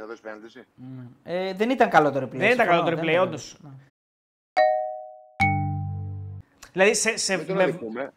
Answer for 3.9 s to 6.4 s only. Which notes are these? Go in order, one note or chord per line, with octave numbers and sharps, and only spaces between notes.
D#5 F#5
G2 D3 G5 C#7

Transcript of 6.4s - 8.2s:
Ήταν. Δηλαδή, σε, σε, Δεν τον με, αδικούμε.